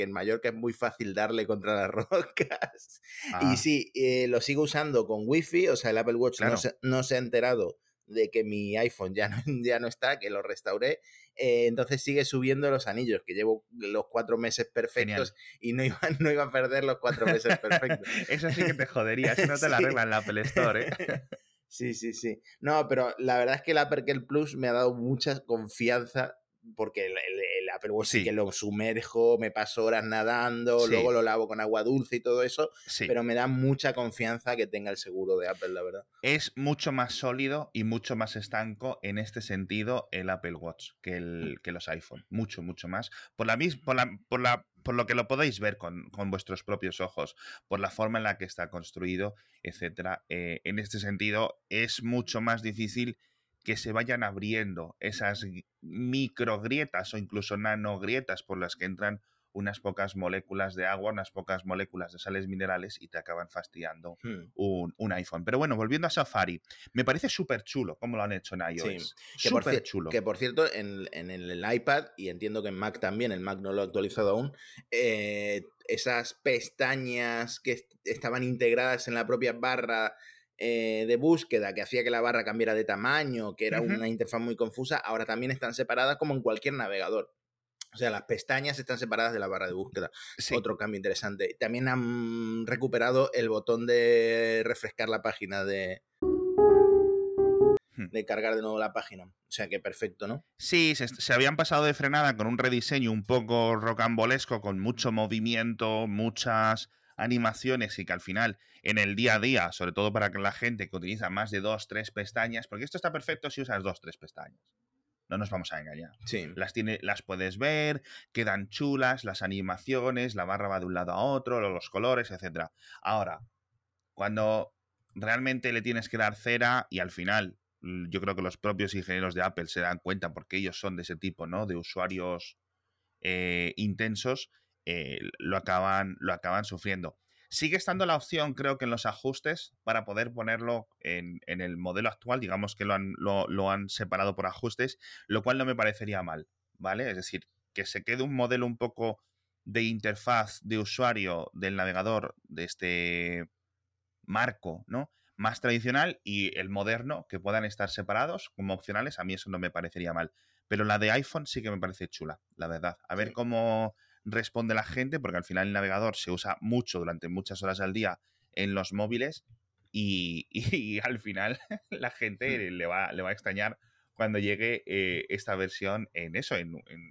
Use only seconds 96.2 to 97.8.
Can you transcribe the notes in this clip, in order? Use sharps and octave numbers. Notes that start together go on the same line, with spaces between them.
F#4
G#4
G4
G4
G4
G#4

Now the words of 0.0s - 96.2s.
en Mallorca es muy fácil darle contra las rocas. Y ah. sí, eh, lo sigo usando con Wi-Fi, o sea, el Apple Watch no, no se ha enterado de que mi iPhone ya no, ya no está, que lo restauré, eh, entonces sigue subiendo los anillos, que llevo los cuatro meses perfectos y no iba, no iba a perder los cuatro meses perfectos. Eso sí que te jodería, si no te la arreglan en la Apple Store, ¿eh? Sí, sí, sí. No, pero la verdad es que el Apple Plus me ha dado mucha confianza porque el, Apple Watch sí. que lo sumerjo, me paso horas nadando, luego lo lavo con agua dulce y todo eso, pero me da mucha confianza que tenga el seguro de Apple, la verdad. Es mucho más sólido y mucho más estanco en este sentido el Apple Watch que, el, que los iPhone, mucho, mucho más. Por la, por la, por la por lo que lo podéis ver con, vuestros propios ojos, por la forma en la que está construido, etcétera. Eh, en este sentido, es mucho más difícil que se vayan abriendo esas micro grietas o incluso nanogrietas por las que entran unas pocas moléculas de agua, unas pocas moléculas de sales minerales y te acaban fastidiando hmm. un, iPhone. Pero bueno, volviendo a Safari, me parece súper chulo cómo lo han hecho en iOS. Sí, súper chulo. Que por cierto, en, el, iPad, y entiendo que en Mac también, el Mac no lo ha actualizado aún, eh, esas pestañas que estaban integradas en la propia barra eh, de búsqueda que hacía que la barra cambiara de tamaño, que era una interfaz muy confusa, ahora también están separadas como en cualquier navegador. O sea, las pestañas están separadas de la barra de búsqueda. Otro cambio interesante. También han recuperado el botón de refrescar la página, de,